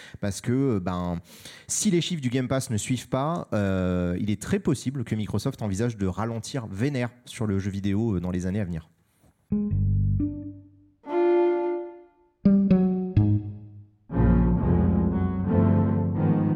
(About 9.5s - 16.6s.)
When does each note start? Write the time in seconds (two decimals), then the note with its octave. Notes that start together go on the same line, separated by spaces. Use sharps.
9.52 G#3
9.71 G1
10.20 D4
11.05 D4 F4
12.45 G3
12.71 F#3
13.16 G#2
14.13 A#1 F#2 C#3 F3
14.56 F1 C2 F2 B2 F3 G#3
15.07 F#2 F#3
15.46 E2 G2 D3 F3 A3 C4
16.14 G#2 D#3 F3 G#3 B3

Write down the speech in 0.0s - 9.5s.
parce que ben si les chiffres du Game Pass ne suivent pas, euh, il est très possible que Microsoft envisage de ralentir vénère sur le jeu vidéo euh, dans les années à venir.